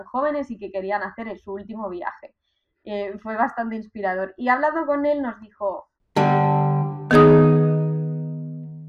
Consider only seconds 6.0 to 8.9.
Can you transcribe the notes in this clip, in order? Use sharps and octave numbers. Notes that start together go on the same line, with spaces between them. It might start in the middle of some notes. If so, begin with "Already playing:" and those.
D3 G3
D#3 B3 D#4 G#4 D#6